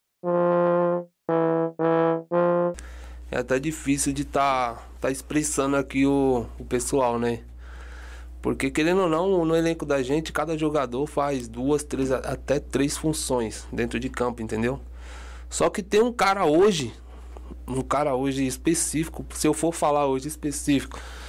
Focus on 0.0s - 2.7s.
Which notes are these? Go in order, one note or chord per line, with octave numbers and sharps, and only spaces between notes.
F3
E3
E3
F3